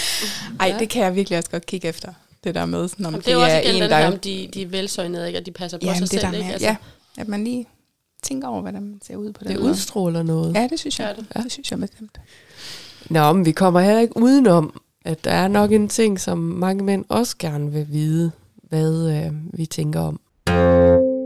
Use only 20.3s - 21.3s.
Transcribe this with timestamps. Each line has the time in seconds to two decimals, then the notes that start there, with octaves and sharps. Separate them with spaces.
20.47 F2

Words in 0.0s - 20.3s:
Ej, det kan jeg virkelig også godt kigge efter. Det der med, sådan, om Jamen, det er jo også igen en, der... der, om de, de er velsøgnede, ikke? og de passer på Jamen, sig det selv. der ikke? med, Altså, ja, at man lige tænker over, hvordan man ser ud på den Det måde. udstråler noget. Ja, det synes jeg. Gør det. Ja. det synes jeg bestemt. Nå, men vi kommer heller ikke udenom, at der er nok en ting, som mange mænd også gerne vil vide, hvad øh, vi tænker om.